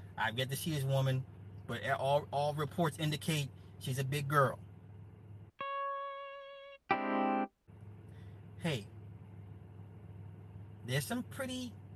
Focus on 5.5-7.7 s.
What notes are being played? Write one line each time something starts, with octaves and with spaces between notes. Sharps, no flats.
C#5
G#3 C4 D4 E4 G4